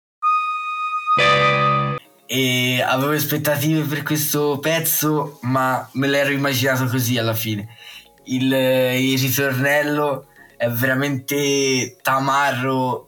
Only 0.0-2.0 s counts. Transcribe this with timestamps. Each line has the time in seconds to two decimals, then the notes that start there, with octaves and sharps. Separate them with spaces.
0.24 D#6
1.17 C#2 B4 D5